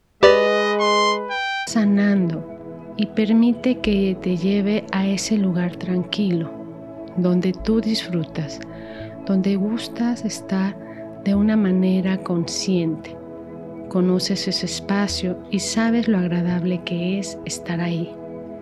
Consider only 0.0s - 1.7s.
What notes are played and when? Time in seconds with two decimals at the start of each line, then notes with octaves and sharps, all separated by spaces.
0.23 G#3 G4 B4 D5 D#5
0.80 C6
1.30 G5